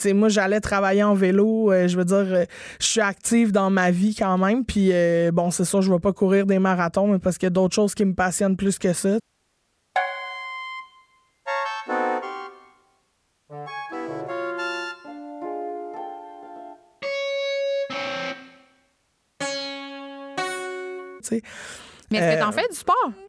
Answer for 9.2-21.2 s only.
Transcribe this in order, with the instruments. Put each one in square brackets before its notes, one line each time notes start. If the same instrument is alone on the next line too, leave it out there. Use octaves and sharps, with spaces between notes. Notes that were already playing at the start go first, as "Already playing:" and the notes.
[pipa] C#5 F#5 G5 [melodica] C6
[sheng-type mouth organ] C#5 F5 A5 A#5 C#6
A5 C#6 E6 G6
B3 C4 D#4 F#4 A4
G4 C6 C#6 F6
[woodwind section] D3
[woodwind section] G#5 [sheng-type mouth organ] C#6
[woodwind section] G2 B3 E5 [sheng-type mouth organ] E4
[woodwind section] C#2 B2 D3
[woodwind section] F#3 F4 F5 [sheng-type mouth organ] C#5
[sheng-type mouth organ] A5 F6
[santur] D4 F5
G#3 F4
A4 G5
F5
E5
[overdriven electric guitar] C#5
C4 C#5
[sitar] C#4
F#4